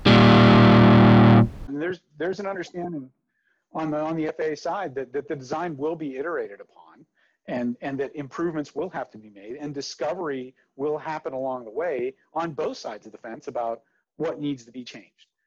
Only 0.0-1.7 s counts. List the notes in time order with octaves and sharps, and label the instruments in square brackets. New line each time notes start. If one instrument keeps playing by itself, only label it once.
[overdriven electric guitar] A#2 G3